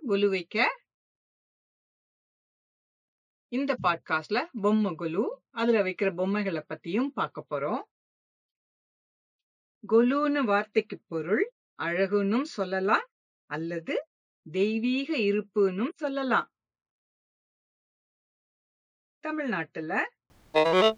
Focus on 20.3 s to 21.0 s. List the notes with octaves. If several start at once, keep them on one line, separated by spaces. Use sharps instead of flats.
D#3
E3
F#3
A3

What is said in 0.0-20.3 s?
கொலு வைக்க இந்த பாட்காஸ்ட்ல பொம்மை கொலு அதுல வைக்கிற பொம்மைகளை பத்தியும் பார்க்க போறோம். கொலுன்னு வார்த்தைக்கு பொருள் அழகுன்னும் சொல்லலாம் அல்லது தெய்வீக இருப்புன்னும் சொல்லலாம். தமிழ்நாட்டுல